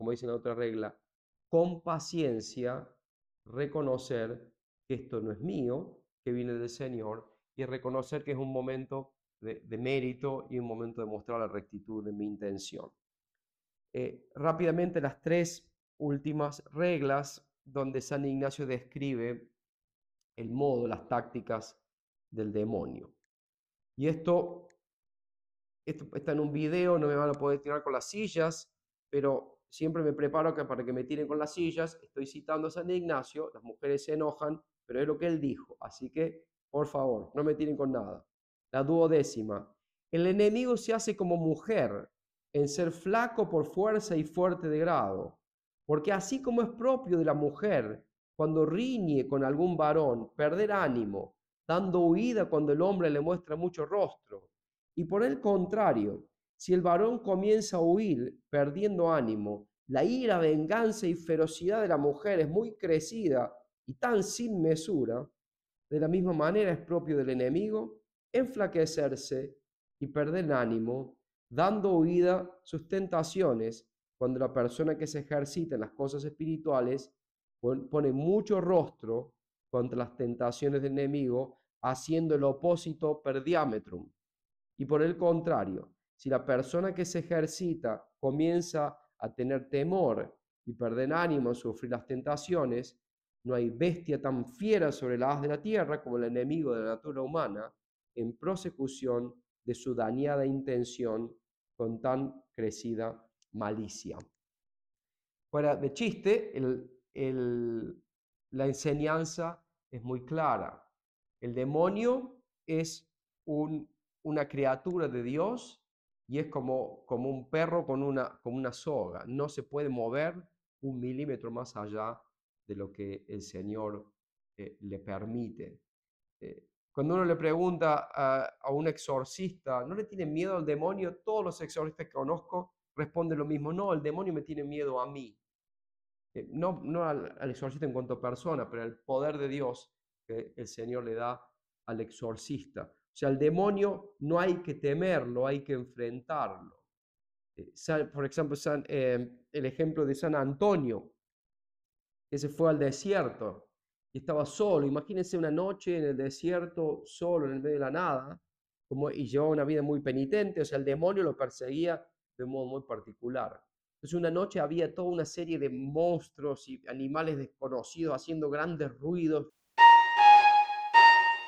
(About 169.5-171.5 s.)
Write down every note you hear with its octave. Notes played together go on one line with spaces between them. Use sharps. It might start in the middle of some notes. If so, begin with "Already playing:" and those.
A#5
G#5
A#5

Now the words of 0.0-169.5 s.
Como dice la otra regla, con paciencia reconocer que esto no es mío, que viene del Señor y reconocer que es un momento de, mérito y un momento de mostrar la rectitud de mi intención. Eh, rápidamente las tres últimas reglas donde San Ignacio describe el modo, las tácticas del demonio. Y esto, está en un video, no me van a poder tirar con las sillas, pero siempre me preparo para que me tiren con las sillas. Estoy citando a San Ignacio, las mujeres se enojan, pero es lo que él dijo. Así que por favor, no me tiren con nada. La duodécima. El enemigo se hace como mujer en ser flaco por fuerza y fuerte de grado. Porque así como es propio de la mujer, cuando riñe con algún varón, perder ánimo, dando huida cuando el hombre le muestra mucho rostro. Y por el contrario, si el varón comienza a huir, perdiendo ánimo, la ira, venganza y ferocidad de la mujer es muy crecida y tan sin mesura, de la misma manera es propio del enemigo enflaquecerse y perder ánimo, dando huida sus tentaciones cuando la persona que se ejercita en las cosas espirituales pone mucho rostro contra las tentaciones del enemigo, haciendo el opósito per diametrum. Y por el contrario, si la persona que se ejercita comienza a tener temor y perder ánimo a sufrir las tentaciones, no hay bestia tan fiera sobre la haz de la tierra como el enemigo de la natura humana en prosecución de su dañada intención con tan crecida malicia. Fuera de chiste, la enseñanza es muy clara. El demonio es una criatura de Dios y es como, un perro con una, soga. No se puede mover un milímetro más allá de lo que el Señor eh, le permite. Eh, cuando uno le pregunta a, un exorcista, ¿no le tiene miedo al demonio? Todos los exorcistas que conozco responden lo mismo, no, el demonio me tiene miedo a mí. Eh, no, no al, exorcista en cuanto a persona, pero al poder de Dios que el Señor le da al exorcista. O sea, el demonio no hay que temerlo, hay que enfrentarlo. Eh, por ejemplo, eh, el ejemplo de San Antonio, que se fue al desierto y estaba solo. Imagínense una noche en el desierto, solo, en el medio de la nada, como, y llevaba una vida muy penitente, o sea, el demonio lo perseguía de modo muy particular. Entonces una noche había toda una serie de monstruos y animales desconocidos haciendo grandes ruidos,